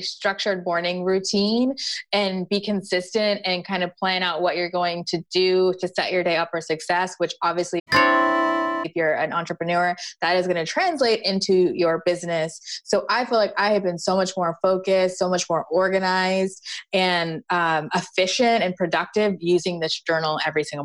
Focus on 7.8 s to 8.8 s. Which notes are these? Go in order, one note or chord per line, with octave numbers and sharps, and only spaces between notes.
C4 D4 E4 C#5 C6 A6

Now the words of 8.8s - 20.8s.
if you're an entrepreneur, that is going to translate into your business. So, I feel like I have been so much more focused, so much more organized, and um, efficient and productive using this journal every single